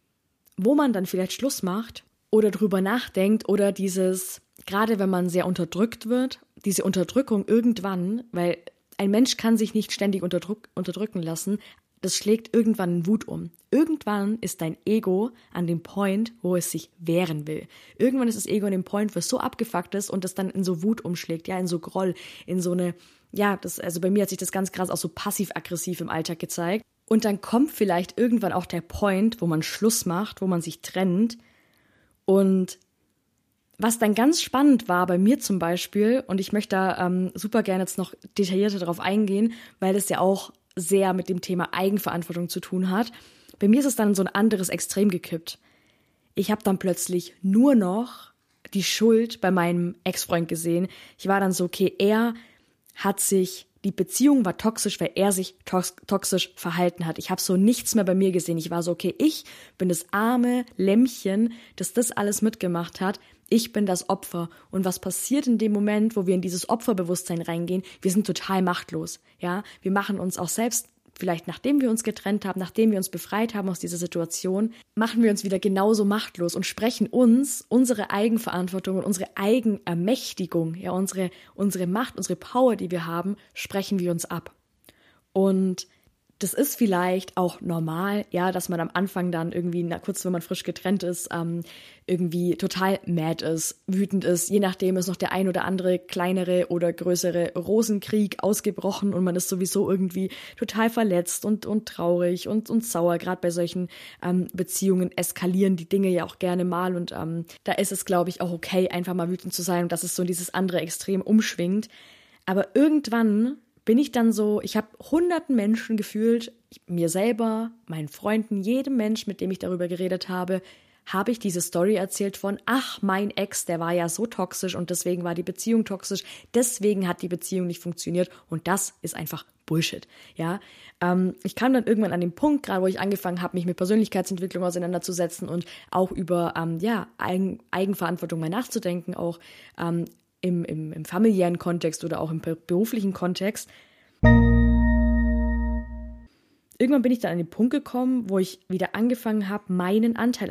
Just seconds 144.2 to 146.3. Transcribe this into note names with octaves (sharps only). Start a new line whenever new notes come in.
A#1 A#3 D#5 A#5 A#6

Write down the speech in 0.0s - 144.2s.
wo man dann vielleicht Schluss macht oder drüber nachdenkt oder dieses, gerade wenn man sehr unterdrückt wird, diese Unterdrückung irgendwann, weil ein Mensch kann sich nicht ständig unterdrück, unterdrücken lassen, das schlägt irgendwann in Wut um. Irgendwann ist dein Ego an dem Point, wo es sich wehren will. Irgendwann ist das Ego an dem Point, wo es so abgefuckt ist und das dann in so Wut umschlägt, ja, in so Groll, in so eine, ja, das, also bei mir hat sich das ganz krass auch so passiv-aggressiv im Alltag gezeigt. Und dann kommt vielleicht irgendwann auch der Point, wo man Schluss macht, wo man sich trennt. Und was dann ganz spannend war bei mir zum Beispiel, und ich möchte da ähm, super gerne jetzt noch detaillierter darauf eingehen, weil es ja auch sehr mit dem Thema Eigenverantwortung zu tun hat. Bei mir ist es dann so ein anderes Extrem gekippt. Ich habe dann plötzlich nur noch die Schuld bei meinem Ex-Freund gesehen. Ich war dann so, okay, er hat sich die Beziehung war toxisch, weil er sich tox toxisch verhalten hat. Ich habe so nichts mehr bei mir gesehen. Ich war so, okay, ich bin das arme Lämmchen, das das alles mitgemacht hat. Ich bin das Opfer. Und was passiert in dem Moment, wo wir in dieses Opferbewusstsein reingehen? Wir sind total machtlos. Ja, wir machen uns auch selbst vielleicht nachdem wir uns getrennt haben, nachdem wir uns befreit haben aus dieser Situation, machen wir uns wieder genauso machtlos und sprechen uns unsere Eigenverantwortung und unsere Eigenermächtigung, ja, unsere, unsere Macht, unsere Power, die wir haben, sprechen wir uns ab. Und das ist vielleicht auch normal, ja, dass man am Anfang dann irgendwie, na, kurz wenn man frisch getrennt ist, ähm, irgendwie total mad ist, wütend ist. Je nachdem ist noch der ein oder andere kleinere oder größere Rosenkrieg ausgebrochen und man ist sowieso irgendwie total verletzt und, und traurig und, und sauer. Gerade bei solchen ähm, Beziehungen eskalieren die Dinge ja auch gerne mal und ähm, da ist es, glaube ich, auch okay, einfach mal wütend zu sein und dass es so dieses andere Extrem umschwingt. Aber irgendwann bin ich dann so, ich habe hunderten Menschen gefühlt, mir selber, meinen Freunden, jedem Mensch, mit dem ich darüber geredet habe, habe ich diese Story erzählt von, ach, mein Ex, der war ja so toxisch und deswegen war die Beziehung toxisch, deswegen hat die Beziehung nicht funktioniert und das ist einfach Bullshit. Ja, ähm, ich kam dann irgendwann an den Punkt, gerade wo ich angefangen habe, mich mit Persönlichkeitsentwicklung auseinanderzusetzen und auch über ähm, ja Eigen, Eigenverantwortung mal nachzudenken, auch ähm, im, im, im familiären Kontext oder auch im beruflichen Kontext.